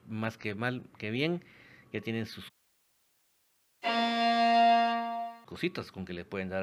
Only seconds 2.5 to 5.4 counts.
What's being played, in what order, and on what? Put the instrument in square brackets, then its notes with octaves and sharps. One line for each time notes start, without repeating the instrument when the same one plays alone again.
[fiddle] A#3 F5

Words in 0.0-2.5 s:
más que mal que bien, ya tienen sus